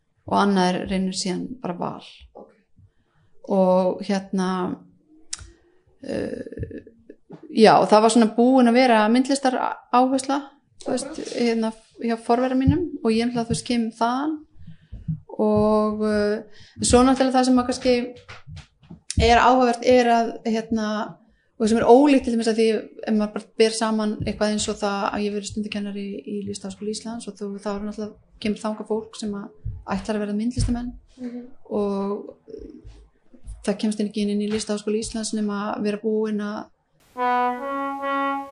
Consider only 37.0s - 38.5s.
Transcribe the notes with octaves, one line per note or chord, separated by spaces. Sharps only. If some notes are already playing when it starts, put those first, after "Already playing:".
B3
C#4
C#4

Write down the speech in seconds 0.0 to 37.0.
og annað er reynir síðan bara val. Ok. og hérna uh, já, það var svona búin að vera myndlistar áhersla veist, hérna hjá forverða mínum og ég þú veist kemur þaðan. Og uh, svo náttúrulega það sem að kannski er áhugavert er að hérna, og sem er ólíkt til þess að því ef maður bara ber saman eitthvað eins og það að ég verið stundikennari í Lýstafaskóli Íslands og þú, þá er náttúrulega kemur þanga fólk sem að ætlar að verða myndlistamenn. Og það kemst inn ekki inn í Lýstafaskóli Íslands nema að vera búin að